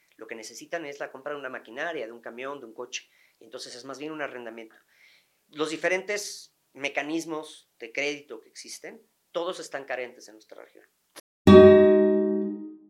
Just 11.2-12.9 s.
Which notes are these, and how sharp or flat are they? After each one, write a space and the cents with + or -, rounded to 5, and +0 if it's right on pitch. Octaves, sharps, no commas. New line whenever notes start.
G#3 +0 D#4 +5 F#4 +40